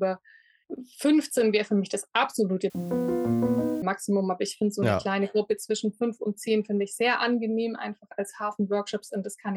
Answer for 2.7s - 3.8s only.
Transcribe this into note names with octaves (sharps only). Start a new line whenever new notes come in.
F3
B3
F4
A#2
B3
D#4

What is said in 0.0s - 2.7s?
über 15 wäre für mich das absolute